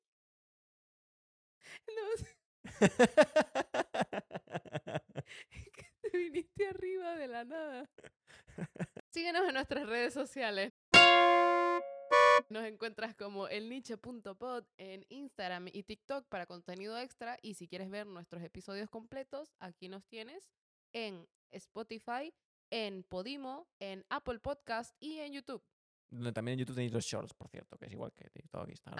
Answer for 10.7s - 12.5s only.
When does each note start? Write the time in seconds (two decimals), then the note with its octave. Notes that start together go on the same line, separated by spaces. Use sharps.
10.94 F4 C#5 F5
12.12 B4 D5 C#6